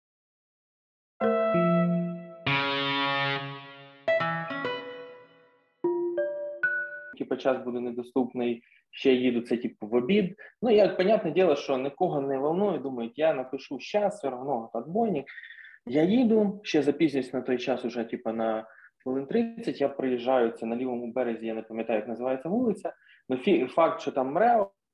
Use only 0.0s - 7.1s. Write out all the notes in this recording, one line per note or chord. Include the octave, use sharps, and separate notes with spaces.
A3 A#4 C5 E5
F3
C#3
E5
E3
C#4
B4
F4
D5
F#6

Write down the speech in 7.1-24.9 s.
типу, час буде недоступний, ще їду це типу в обід. Ну, як, понятне діло, що нікого не волнує, думають, я напишу зараз, все одно отбойник. Я їду, ще запізнююсь на той час, уже типу, на хвилин 30, я приїжджаю, це на лівому березі, я не пам'ятаю, як називається вулиця, але факт, що там МРЕО,